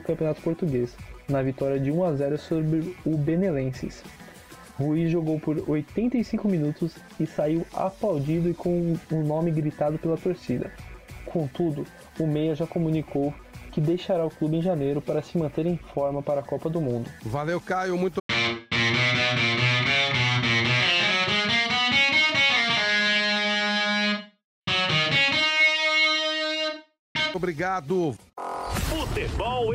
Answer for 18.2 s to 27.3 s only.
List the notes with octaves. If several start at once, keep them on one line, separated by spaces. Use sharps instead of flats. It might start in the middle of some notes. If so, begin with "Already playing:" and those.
A#2
A#2
B2
B2
A#2
B2
C#3
B2
A#2
B2
F#3
F3
G#3
F#3
G#3
A#3
B3
C#4
D#4
C#4
B3
A#3
A#3
G#3
F#3
D#3
C#4
D#4
D#4